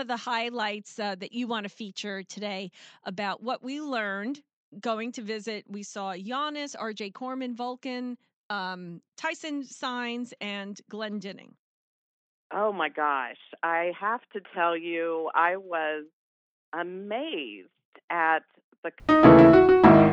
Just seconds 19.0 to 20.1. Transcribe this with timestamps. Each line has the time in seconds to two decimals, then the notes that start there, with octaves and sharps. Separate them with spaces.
19.09 D#4
19.23 D#2 C#3 E3 A3 E4
19.39 E4
19.53 F#4
19.69 F#4
19.84 G#1 G#2 D#3 E4